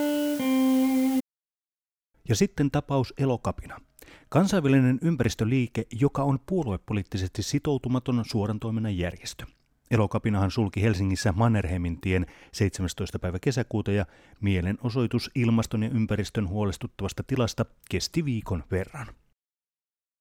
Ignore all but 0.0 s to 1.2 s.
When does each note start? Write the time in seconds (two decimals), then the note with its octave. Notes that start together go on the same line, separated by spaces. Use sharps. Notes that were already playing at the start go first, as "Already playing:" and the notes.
Already playing: D4
0.39 C4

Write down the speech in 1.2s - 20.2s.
Ja sitten tapaus Elokapina. Kansainvälinen ympäristöliike, joka on puoluepoliittisesti sitoutumaton suoran toiminnan järjestö. Elokapinahan sulki Helsingissä Mannerheimin tien 17. päivä kesäkuuta ja mielenosoitus ilmaston ja ympäristön huolestuttavasta tilasta kesti viikon verran.